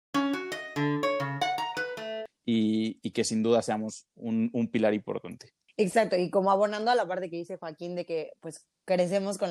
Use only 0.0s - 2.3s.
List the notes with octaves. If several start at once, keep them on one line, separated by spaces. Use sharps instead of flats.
C#4
F#4
D#5
D3
C#5
C#3
F#5
A#5
B4
A3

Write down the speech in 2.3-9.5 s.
y, y que sin duda seamos un, un pilar importante. Exacto, y como abonando a la parte que dice Joaquín de que pues crecemos con